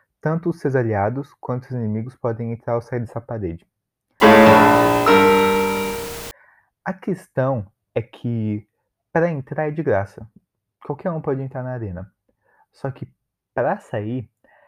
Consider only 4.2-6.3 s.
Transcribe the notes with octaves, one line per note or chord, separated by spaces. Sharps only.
A2 G#3 A3 C#5 F5 B5
A#1 A5
G2 A#4 E6